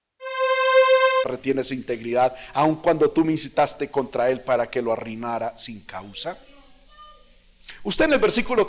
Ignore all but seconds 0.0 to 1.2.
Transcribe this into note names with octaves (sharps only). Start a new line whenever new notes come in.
C5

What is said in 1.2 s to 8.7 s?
retiene su integridad, aun cuando tú me incitaste contra él para que lo arruinara sin causa. Usted en el versículo